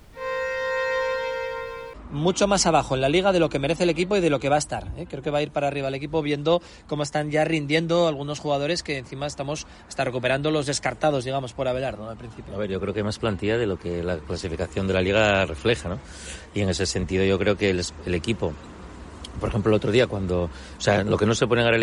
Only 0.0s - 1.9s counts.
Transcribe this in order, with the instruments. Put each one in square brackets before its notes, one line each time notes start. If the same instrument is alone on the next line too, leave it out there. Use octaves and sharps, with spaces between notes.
[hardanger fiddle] A#4 C5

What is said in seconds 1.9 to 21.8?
mucho más abajo en la liga de lo que merece el equipo y de lo que va a estar. ¿eh? Creo que va a ir para arriba el equipo viendo cómo están ya rindiendo algunos jugadores que encima estamos está recuperando los descartados, digamos, por Abelardo al principio. A ver, yo creo que hay más plantilla de lo que la clasificación de la liga refleja, ¿no? Y en ese sentido yo creo que el, el equipo por ejemplo, el otro día cuando, o sea, lo que no se pone negar el